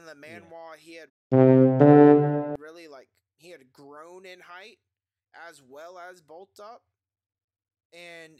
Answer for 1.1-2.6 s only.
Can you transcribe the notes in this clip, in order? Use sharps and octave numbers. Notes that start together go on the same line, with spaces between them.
C3
D3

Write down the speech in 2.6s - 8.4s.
really like he had grown in height as well as bulked up, and